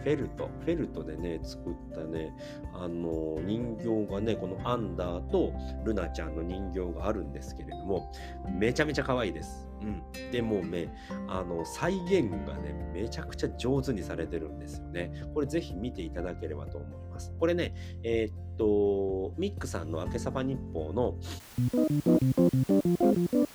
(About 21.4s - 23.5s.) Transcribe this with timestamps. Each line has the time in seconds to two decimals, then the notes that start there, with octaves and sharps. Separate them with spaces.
21.58 B2
21.73 B3 D#4
21.90 D3
22.06 F3 B3 D#4
22.22 C3
22.38 F3 C4
22.53 C3
22.69 G3 D4
22.85 F3
23.00 G#3 C4 F4
23.16 F3
23.33 B3 D4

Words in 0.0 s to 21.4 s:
フェルト。フェルトでね、作ったね、あの、人形がね、このアンダーとルナちゃんの人形があるんですけれども、めちゃめちゃ可愛いです。うん。でもね、あの、再現がね、めちゃくちゃ上手にされてるんですよね。これぜひ見ていただければと思います。これね、えー、っと、ミックさんの明けさば日報の